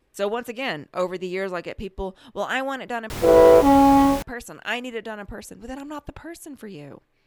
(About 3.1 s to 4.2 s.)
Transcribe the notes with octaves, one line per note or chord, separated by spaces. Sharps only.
A2 E4 G4 B4
C#4